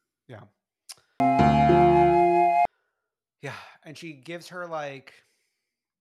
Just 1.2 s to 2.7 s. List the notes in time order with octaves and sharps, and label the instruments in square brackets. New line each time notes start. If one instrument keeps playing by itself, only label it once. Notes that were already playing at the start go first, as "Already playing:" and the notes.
Already playing: [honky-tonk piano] C3 C4 [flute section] F5 G#5
[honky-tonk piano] D2
F3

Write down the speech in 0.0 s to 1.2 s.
Yeah.